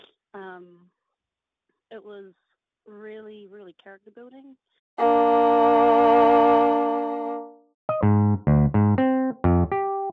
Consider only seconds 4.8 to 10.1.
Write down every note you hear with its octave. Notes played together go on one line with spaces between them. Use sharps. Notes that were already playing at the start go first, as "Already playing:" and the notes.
A#3 D4
D#5
G#2
D2
G#2
C4
F2
G4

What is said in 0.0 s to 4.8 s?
Um, it was really, really character building,